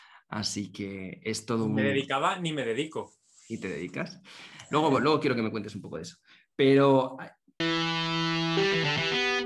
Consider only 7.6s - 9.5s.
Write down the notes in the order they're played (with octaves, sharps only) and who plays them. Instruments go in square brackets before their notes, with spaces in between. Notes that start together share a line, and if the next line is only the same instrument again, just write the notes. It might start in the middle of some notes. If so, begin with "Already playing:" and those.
Already playing: [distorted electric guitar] E3 [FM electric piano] E4
[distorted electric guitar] G3 [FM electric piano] G4
[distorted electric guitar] E3
D3
E3
B3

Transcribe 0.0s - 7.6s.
Así que es todo un... Me dedicaba ni me dedico. ¿Y te dedicas? Luego, luego quiero que me cuentes un poco de eso. Pero